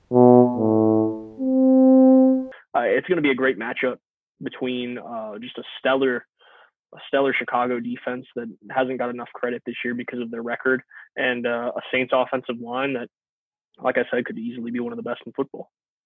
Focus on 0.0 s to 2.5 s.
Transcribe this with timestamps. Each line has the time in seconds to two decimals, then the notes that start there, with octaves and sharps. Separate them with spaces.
0.13 B2
0.56 A2
1.40 C4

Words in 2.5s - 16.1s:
uh, it's going to be a great matchup between uh, just a stellar a stellar Chicago defense that hasn't got enough credit this year because of their record, and uh, a Saints offensive line that, like I said, could easily be one of the best in football.